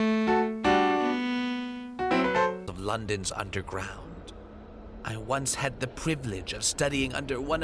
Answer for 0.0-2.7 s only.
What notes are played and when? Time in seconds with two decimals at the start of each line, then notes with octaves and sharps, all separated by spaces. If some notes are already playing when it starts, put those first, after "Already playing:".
Already playing: A3
0.27 F#4 A4
0.64 G3 D4 F#4
1.00 B3
1.99 F#4
2.11 F#3 C4 E4
2.24 B4
2.35 A4 C5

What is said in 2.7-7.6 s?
of London's underground. I once had the privilege of studying under one